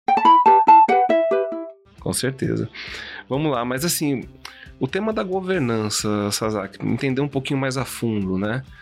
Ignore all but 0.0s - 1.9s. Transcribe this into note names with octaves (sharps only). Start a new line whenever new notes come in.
G5
A5
E4 B5
G4 B4 A5
E4 A5
G4 B4 F#5
E4 E5
G4 B4
E4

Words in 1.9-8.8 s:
Com certeza. Vamos lá, mas assim, o tema da governança, Sasaki, entender um pouquinho mais a fundo, né?